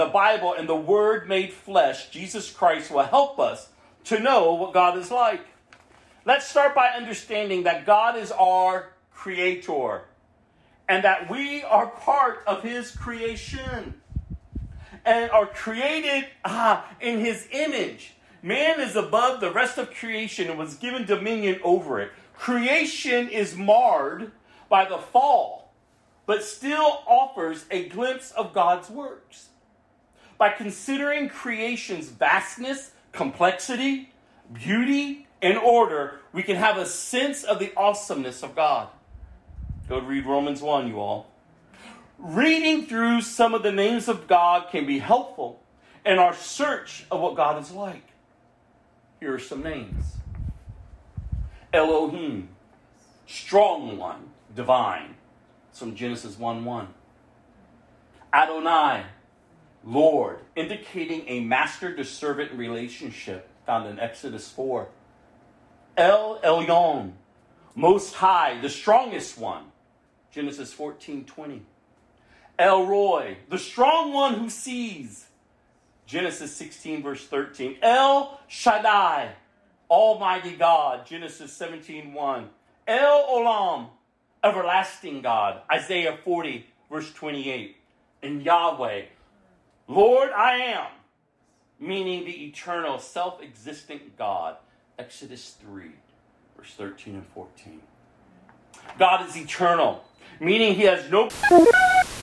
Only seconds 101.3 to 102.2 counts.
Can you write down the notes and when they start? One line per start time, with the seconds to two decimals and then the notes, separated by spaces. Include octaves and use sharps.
101.43 G#5
101.51 F4
101.58 E4
101.66 A#4
101.73 F#5